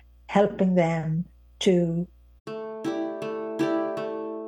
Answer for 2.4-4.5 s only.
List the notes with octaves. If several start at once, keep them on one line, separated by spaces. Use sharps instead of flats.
A3
E4 G4 D5
A3
E4 G4 D5
A3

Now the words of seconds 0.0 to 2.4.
helping them to